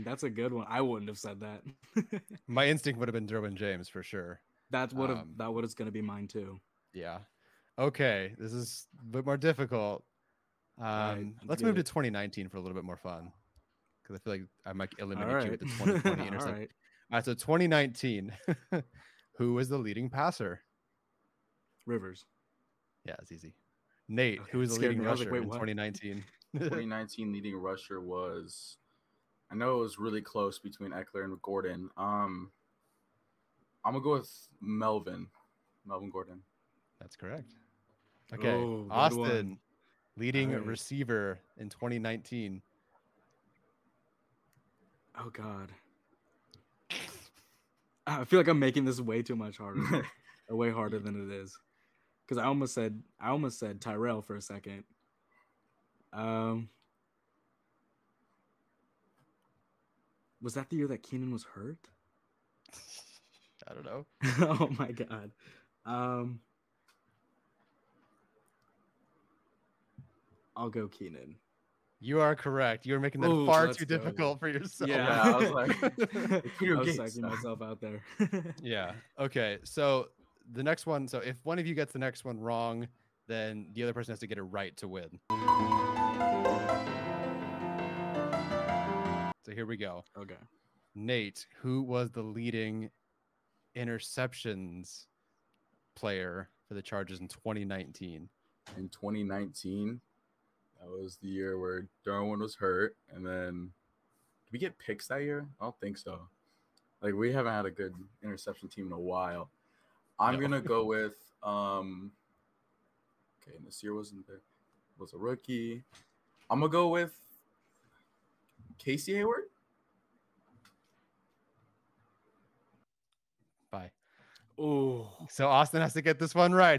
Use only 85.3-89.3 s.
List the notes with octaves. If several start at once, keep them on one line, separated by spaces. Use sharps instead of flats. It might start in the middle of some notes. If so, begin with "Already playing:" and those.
Already playing: A2 B5
B3
B5
A2
B5
B3
B3 A5
B3
F5
G3
C5
A2
C4 E5
G1
F3
C4
G1
F3
G1
F3
D3 D5
F2 E5
F2 D5
F2 F5
G3
F2